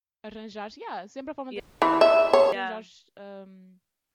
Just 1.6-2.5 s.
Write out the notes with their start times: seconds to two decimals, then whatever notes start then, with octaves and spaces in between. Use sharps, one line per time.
1.82 E3
2.01 E5
2.33 C#5